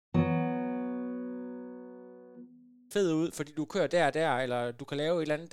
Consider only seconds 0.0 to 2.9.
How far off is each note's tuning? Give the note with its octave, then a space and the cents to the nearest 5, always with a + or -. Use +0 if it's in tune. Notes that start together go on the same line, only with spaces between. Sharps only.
F#3 +0 B3 +0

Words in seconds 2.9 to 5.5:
fed ud, fordi du kører der og der, eller du kan lave et eller andet,